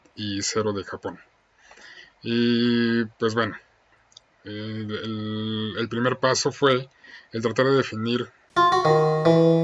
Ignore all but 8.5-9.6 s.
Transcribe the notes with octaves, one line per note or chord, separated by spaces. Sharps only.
F4
F#4
D#3
E3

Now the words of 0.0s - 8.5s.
y Cero de Japón. Y pues bueno, el, el, primer paso fue el tratar de definir